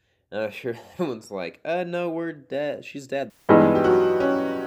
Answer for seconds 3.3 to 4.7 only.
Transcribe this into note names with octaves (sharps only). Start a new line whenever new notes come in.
G2 E3 G#3 B3 D#4
G4
F#3 F#4
C#4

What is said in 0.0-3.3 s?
And I'm sure everyone's like, "Uh, no, we're dead. She's dead.